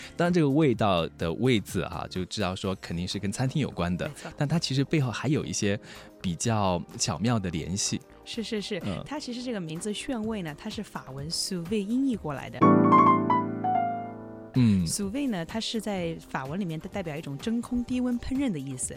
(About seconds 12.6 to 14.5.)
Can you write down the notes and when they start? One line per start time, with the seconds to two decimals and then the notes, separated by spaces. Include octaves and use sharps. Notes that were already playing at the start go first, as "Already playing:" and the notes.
12.61 A2 E3 G3 B3 D4 C#6
12.84 C#6
12.92 C6
12.98 C#6
13.06 C6
13.30 B5
13.64 F#5
13.75 F5